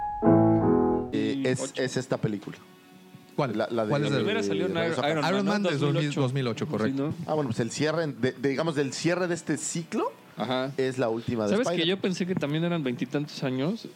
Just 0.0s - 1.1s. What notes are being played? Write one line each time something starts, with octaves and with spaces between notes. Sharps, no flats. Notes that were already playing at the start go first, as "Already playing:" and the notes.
Already playing: G#5
A2 E3 A3
E2 B2 G#3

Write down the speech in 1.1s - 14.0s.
eh, es, es esta película. ¿Cuál? La- la de- ¿Cuál es La el- primera salió en de- Iron, de- Iron Man, Iron Man ¿no? de 2008, 2008, correcto. Sí, ¿no? Ah, bueno, pues el cierre, de- de- digamos, del cierre de este ciclo Ajá. es la última de ¿Sabes que Spider-Man. yo pensé que también eran veintitantos años?